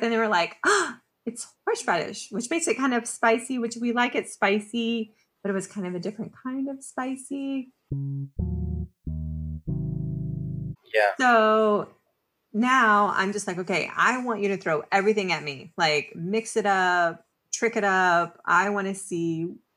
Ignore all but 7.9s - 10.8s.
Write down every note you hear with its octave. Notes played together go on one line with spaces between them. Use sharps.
C#3
D#2 A2 F3 F#3
D#2
G#1 C3 D#3 F#3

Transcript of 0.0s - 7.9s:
And they were like, ah, it's horseradish, which makes it kind of spicy, which we like it spicy, but it was kind of a different kind of spicy.